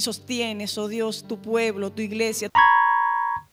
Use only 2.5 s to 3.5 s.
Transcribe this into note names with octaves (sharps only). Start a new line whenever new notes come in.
A#5 B5 C#6 G#6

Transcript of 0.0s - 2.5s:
sostienes, oh Dios, tu pueblo, tu iglesia,